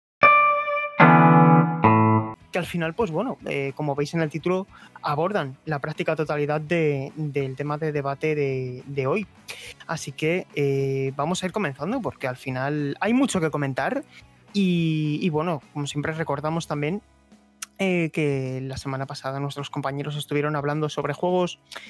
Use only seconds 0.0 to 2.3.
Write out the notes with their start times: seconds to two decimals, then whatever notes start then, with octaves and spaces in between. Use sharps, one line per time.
0.23 D5
1.00 D3 E3 B3 C#4 D4
1.84 A2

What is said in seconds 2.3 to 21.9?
que al final, pues bueno, eh, como veis en el título, abordan la práctica totalidad de, del tema de debate de, de hoy. Así que eh, vamos a ir comenzando porque al final hay mucho que comentar y, y bueno, como siempre recordamos también eh, que la semana pasada nuestros compañeros estuvieron hablando sobre juegos